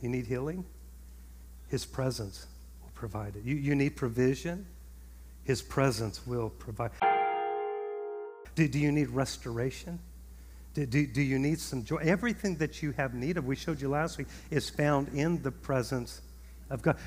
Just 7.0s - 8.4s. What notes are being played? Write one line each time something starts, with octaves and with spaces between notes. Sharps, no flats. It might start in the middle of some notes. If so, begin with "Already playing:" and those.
F4 G#4 A#4 F5 G5